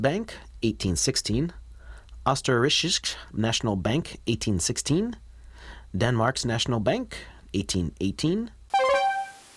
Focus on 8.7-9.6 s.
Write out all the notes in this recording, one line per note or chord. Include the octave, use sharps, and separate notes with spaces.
G5
C5
C6
C#5
G5